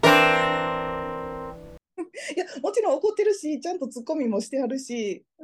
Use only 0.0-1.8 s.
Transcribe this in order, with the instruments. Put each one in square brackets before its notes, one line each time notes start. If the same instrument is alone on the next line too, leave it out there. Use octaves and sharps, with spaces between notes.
[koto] E3 D4 [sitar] C4 A#4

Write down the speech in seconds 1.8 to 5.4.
いや、もちろん怒ってるし、ちゃんとツッコミもしてあるし、